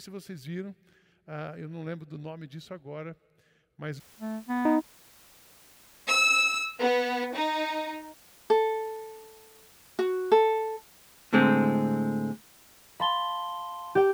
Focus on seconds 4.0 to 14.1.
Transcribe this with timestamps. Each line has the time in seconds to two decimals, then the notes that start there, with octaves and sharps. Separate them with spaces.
4.20 A3
4.48 B3
4.65 D#4
6.08 E6
6.80 B3
7.34 D#4
8.50 A4
9.99 F#4
10.32 A4
11.33 A2 D3 G#3 C4
13.00 F5 A5 B5 C6 G7
13.95 G4 G5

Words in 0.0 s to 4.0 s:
se vocês viram, ah, eu não lembro do nome disso agora, mas